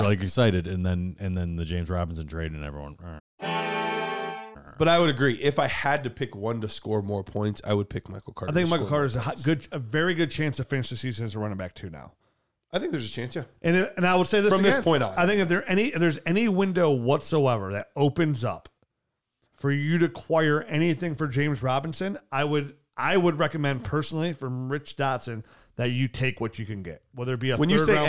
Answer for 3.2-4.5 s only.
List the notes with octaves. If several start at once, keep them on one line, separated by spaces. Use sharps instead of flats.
E2 G3 A3 A4 G5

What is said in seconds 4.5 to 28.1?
but I would agree. If I had to pick one to score more points, I would pick Michael Carter. I think Michael score Carter is a hot- points. good, a very good chance to finish the season as a running back too now. I think there's a chance, yeah. And it- and I would say this From this point on. I think if there any if there's any window whatsoever that opens up for you to acquire anything for James Robinson, I would I would recommend personally from Rich Dotson that you take what you can get, whether it be a When you say round